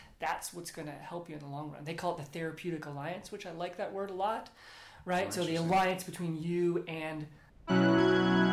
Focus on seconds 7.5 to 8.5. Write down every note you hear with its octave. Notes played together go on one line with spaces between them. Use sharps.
B2 F#3 C#4 E4 F#6
G#6